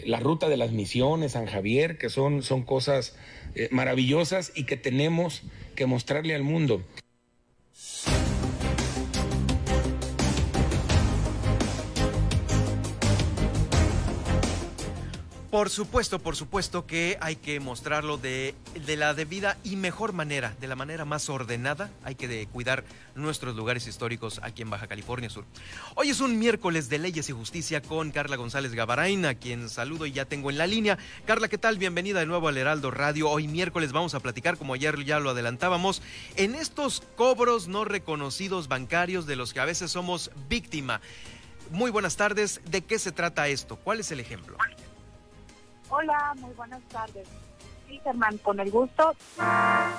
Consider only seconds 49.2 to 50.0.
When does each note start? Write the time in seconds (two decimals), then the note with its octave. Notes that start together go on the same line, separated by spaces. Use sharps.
49.38 A2 G3 A#3 F4 F5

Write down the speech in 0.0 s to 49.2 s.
la ruta de las misiones, San Javier, que son, son cosas eh, maravillosas y que tenemos que mostrarle al mundo. Por supuesto, por supuesto que hay que mostrarlo de, de, la debida y mejor manera, de la manera más ordenada. Hay que cuidar nuestros lugares históricos aquí en Baja California Sur. Hoy es un miércoles de Leyes y Justicia con Carla González Gavarain, a quien saludo y ya tengo en la línea. Carla, ¿qué tal? Bienvenida de nuevo al Heraldo Radio. Hoy miércoles vamos a platicar, como ayer ya lo adelantábamos, en estos cobros no reconocidos bancarios de los que a veces somos víctima. Muy buenas tardes. ¿De qué se trata esto? ¿Cuál es el ejemplo? Hola, muy buenas tardes. Sí, Germán, con el gusto